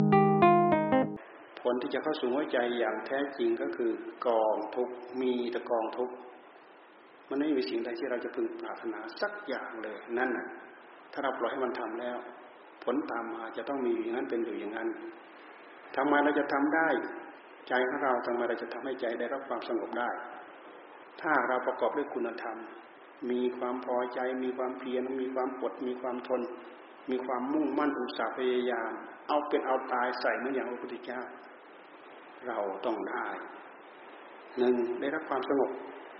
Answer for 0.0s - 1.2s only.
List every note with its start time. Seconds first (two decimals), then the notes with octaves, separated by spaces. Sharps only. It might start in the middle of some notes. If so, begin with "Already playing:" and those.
Already playing: D#3 G#3
0.12 G4
0.42 F4
0.72 D#4
0.92 C4